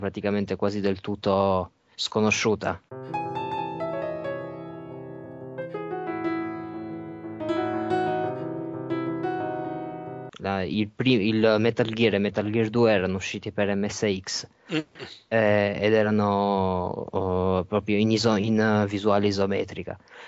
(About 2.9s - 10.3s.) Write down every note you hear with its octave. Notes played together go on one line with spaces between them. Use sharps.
C3
E3
G#5
C3
A5
C3
A5
E3 G#5
E3
E5
E3 C#5
D#5
E3
C3 C#5
E3
E3
C3
C3
E3
C3
C3
E3 C5
E3 G#4
E3 F#4
A2 E4
E3 E4
A2
E3
A2
E3
E3
A2
A2 D#4
E4
A2 F#4
A2
E3 F#4
E3 D#4
C3
E3
E3
C3
C3 E4
E3 E4
E3 F#4
C3 D#4
E3
D#4
E3
E3
C3